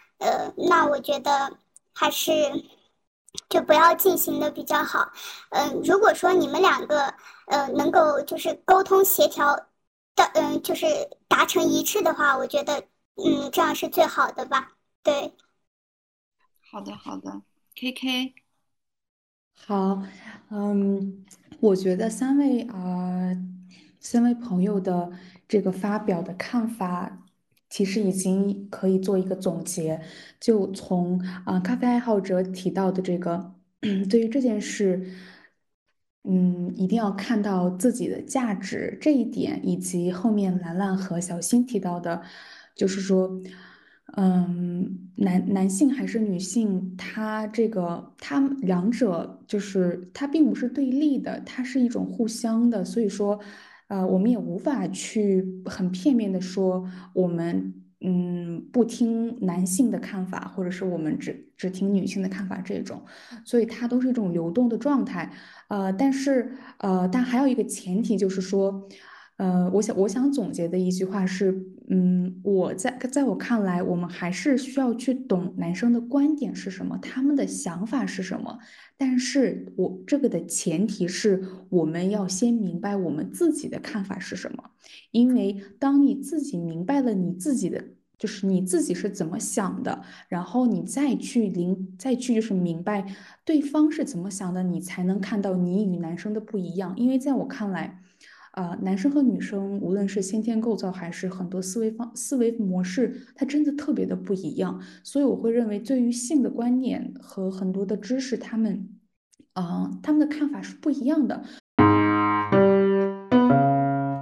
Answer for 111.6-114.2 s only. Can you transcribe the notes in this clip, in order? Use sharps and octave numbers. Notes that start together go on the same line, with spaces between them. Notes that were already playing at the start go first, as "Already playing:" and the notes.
G#2
G3
B3
C#3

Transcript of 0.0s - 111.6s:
呃那我觉得还是就不要进行的比较好。嗯，如果说你们两个。呃，能够就是沟通协调的，嗯，就是达成一致的话，我觉得，嗯，这样是最好的吧。对，好的，好的，K K，好，嗯，我觉得三位啊，三位朋友的这个发表的看法，其实已经可以做一个总结。就从啊，咖啡爱好者提到的这个，对于这件事。嗯，一定要看到自己的价值这一点，以及后面兰兰和小新提到的，就是说，嗯，男男性还是女性，他这个他两者就是他并不是对立的，它是一种互相的，所以说，呃，我们也无法去很片面的说我们。嗯，不听男性的看法，或者是我们只只听女性的看法，这种，所以它都是一种流动的状态。呃，但是呃，但还有一个前提就是说。呃，我想我想总结的一句话是，嗯，我在在我看来，我们还是需要去懂男生的观点是什么，他们的想法是什么。但是我这个的前提是，我们要先明白我们自己的看法是什么。因为当你自己明白了你自己的，就是你自己是怎么想的，然后你再去领，再去就是明白对方是怎么想的，你才能看到你与男生的不一样。因为在我看来。啊，男生和女生，无论是先天构造还是很多思维方、思维模式，它真的特别的不一样。所以我会认为，对于性的观念和很多的知识，他们，啊，他们的看法是不一样的。